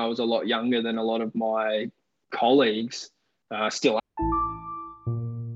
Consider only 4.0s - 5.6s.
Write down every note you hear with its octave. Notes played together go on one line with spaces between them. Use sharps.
A1 E4 A5
D6
A#2